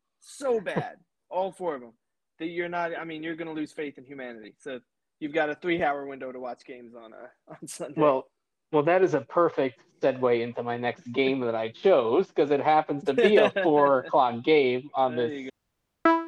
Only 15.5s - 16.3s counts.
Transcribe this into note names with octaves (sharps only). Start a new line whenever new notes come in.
E4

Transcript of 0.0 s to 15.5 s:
so bad, all four of them that you're not. I mean, you're going to lose faith in humanity. So you've got a three-hour window to watch games on uh, on Sunday. Well, well, that is a perfect segue into my next game that I chose because it happens to be a four o'clock game on There this.